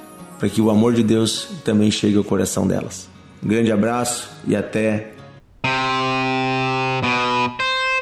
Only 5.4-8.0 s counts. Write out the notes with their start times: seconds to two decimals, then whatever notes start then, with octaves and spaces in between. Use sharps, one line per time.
5.64 C3
7.03 B2
7.60 C5